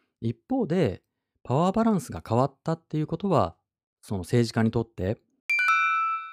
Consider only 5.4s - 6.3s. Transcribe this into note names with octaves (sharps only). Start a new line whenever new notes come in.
D7
F#6
E6